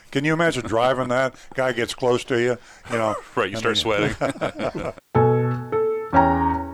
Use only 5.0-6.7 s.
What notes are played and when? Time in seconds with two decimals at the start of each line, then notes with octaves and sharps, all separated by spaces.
5.15 B2 A4 G#5
5.72 A4
6.13 E2 C#4 G5 A#5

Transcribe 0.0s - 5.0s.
Can you imagine driving that? Guy gets close to you, you know. Right, you start mean- sweating.